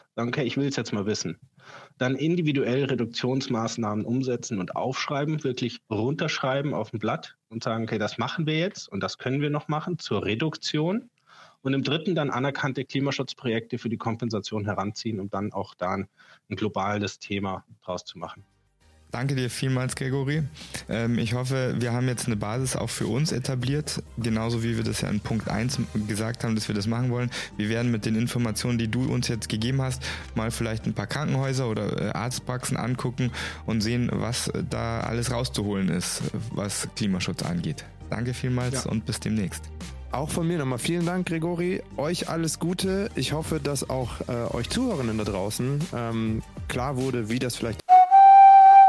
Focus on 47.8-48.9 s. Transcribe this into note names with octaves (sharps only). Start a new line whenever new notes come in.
F#5
G5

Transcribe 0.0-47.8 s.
sagen, okay, ich will es jetzt mal wissen. Dann individuell Reduktionsmaßnahmen umsetzen und aufschreiben, wirklich runterschreiben auf ein Blatt und sagen, okay, das machen wir jetzt und das können wir noch machen zur Reduktion. Und im dritten dann anerkannte Klimaschutzprojekte für die Kompensation heranziehen, um dann auch da ein, ein globales Thema draus zu machen. Danke dir vielmals, Gregory. Ähm, ich hoffe, wir haben jetzt eine Basis auch für uns etabliert, genauso wie wir das ja in Punkt 1 gesagt haben, dass wir das machen wollen. Wir werden mit den Informationen, die du uns jetzt gegeben hast, mal vielleicht ein paar Krankenhäuser oder äh, Arztpraxen angucken und sehen, was da alles rauszuholen ist, was Klimaschutz angeht. Danke vielmals ja. und bis demnächst. Auch von mir nochmal vielen Dank, Gregori. Euch alles Gute. Ich hoffe, dass auch äh, euch Zuhörenden da draußen ähm, klar wurde, wie das vielleicht